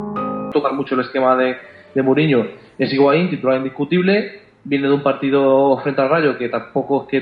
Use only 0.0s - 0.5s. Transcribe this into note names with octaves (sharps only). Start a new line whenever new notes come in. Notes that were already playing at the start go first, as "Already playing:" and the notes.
Already playing: D#2 D#3 G#3
C4 D#6